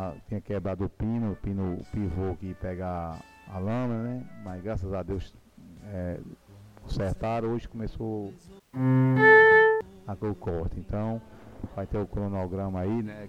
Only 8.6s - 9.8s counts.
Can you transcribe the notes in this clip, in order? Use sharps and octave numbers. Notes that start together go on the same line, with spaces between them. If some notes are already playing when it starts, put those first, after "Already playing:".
C3
A4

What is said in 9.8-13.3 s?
a o corte. Então vai ter o cronograma aí, né?